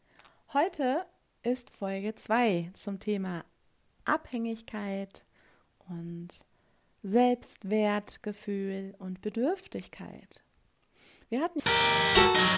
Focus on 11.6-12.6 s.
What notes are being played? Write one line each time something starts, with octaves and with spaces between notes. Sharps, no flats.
G4 A#4
F#4 A4
F#3 D#4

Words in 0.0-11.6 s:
Heute ist Folge 2 zum Thema Abhängigkeit und Selbstwertgefühl und Bedürftigkeit. Wir hatten